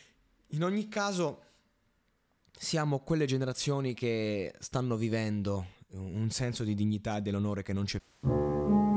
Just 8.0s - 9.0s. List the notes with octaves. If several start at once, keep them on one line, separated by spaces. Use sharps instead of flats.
D2
G#3